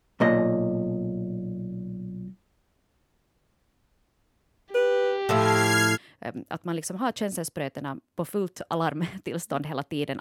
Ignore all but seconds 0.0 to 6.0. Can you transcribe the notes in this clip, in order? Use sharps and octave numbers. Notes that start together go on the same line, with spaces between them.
B1 A#2 D#5
G4 B4
A2 F3 E4 A4 F6 G#6 C7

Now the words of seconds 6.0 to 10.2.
ehm, att man liksom har känselsprötena på fullt alarmtillstånd hela tiden.